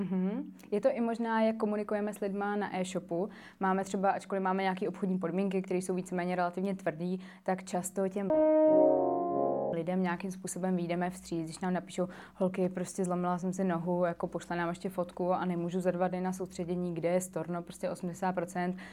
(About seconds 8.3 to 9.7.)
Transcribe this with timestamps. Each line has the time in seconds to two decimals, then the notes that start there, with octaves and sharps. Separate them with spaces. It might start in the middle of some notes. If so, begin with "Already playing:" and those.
Already playing: D#4
8.66 F#2 C#3 F#3
8.97 F4
9.29 F#2 C#3 G#3 C4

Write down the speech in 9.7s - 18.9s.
lidem nějakým způsobem vyjdeme vstříc. Když nám napíšou, holky, prostě zlomila jsem si nohu, jako pošle nám ještě fotku a nemůžu za dva dny na soustředění, kde je storno, prostě 80%,